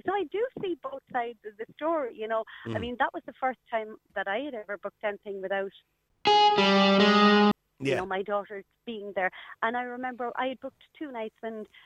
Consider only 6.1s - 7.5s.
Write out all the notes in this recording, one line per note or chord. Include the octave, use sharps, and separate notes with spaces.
G#4
G3
G#3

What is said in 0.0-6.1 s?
So I do see both sides of the story, you know. I Mm. mean, that was the first time that I had ever booked anything without